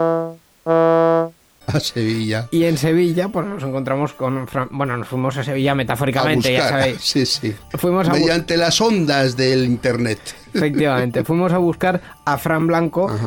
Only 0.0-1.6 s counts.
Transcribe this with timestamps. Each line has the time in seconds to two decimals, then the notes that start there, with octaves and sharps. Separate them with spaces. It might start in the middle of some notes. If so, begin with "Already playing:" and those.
Already playing: E3
0.67 E3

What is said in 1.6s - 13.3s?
A Sevilla. Y en Sevilla, pues nos encontramos con. Fran- Bueno, nos fuimos a Sevilla metafóricamente, A ya sabéis. Sí, sí. Fuimos a Mediante las ondas del internet. Efectivamente, fuimos a buscar a Fran Blanco,